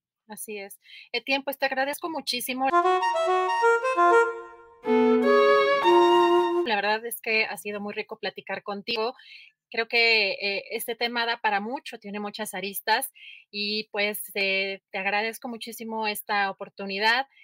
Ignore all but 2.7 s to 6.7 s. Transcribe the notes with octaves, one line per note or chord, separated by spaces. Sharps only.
F4
F#4
A#5
E5
F#4
A#5
A#4
C5
F4
A#4
B3 A4
G#4 C#5
F4 A#5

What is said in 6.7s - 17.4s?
La verdad es que ha sido muy rico platicar contigo. Creo que eh, este tema da para mucho, tiene muchas aristas y pues eh, te agradezco muchísimo esta oportunidad